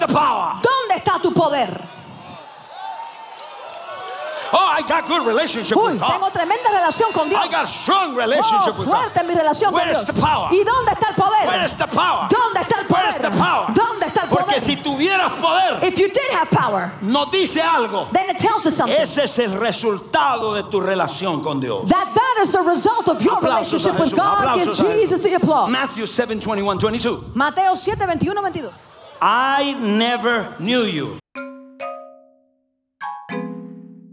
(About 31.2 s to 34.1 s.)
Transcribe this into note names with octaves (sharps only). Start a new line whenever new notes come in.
C4 C#5 F6
C#5 D#5 F5 D#6
G#5 A5 B5 C#6 G6 G#6
F3 G#3 B3 C4 G#4 B4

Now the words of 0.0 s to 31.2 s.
the God, power? ¿dónde está tu poder? Oh, I got good relationship Uy, with tengo God. tremenda relación con Dios. I got strong Oh, relationship with God. mi relación con Where's Dios. the power? ¿Y dónde está el poder? Where's the power? ¿Dónde está el poder? Where's the power? ¿Dónde está el poder? Porque si tuvieras poder, If you did have power, nos dice algo. then it tells us something. Ese es el resultado de tu relación con Dios. that that is the result of your Aplausos relationship with God. Give aplausos a Jesus the applause. Matthew 7, 21, 22. Mateo 7, 21, 22. I never knew you.